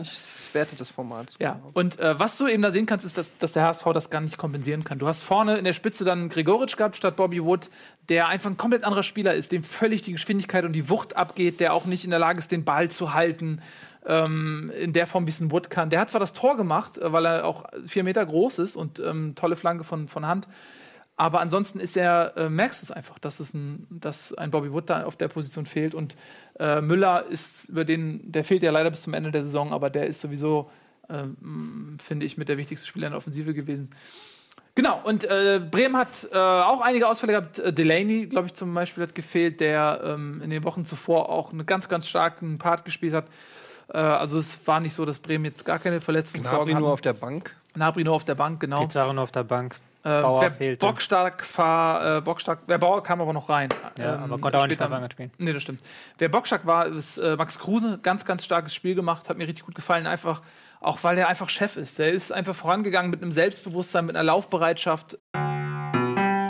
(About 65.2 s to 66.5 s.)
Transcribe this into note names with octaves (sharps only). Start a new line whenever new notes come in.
D2
B2
G3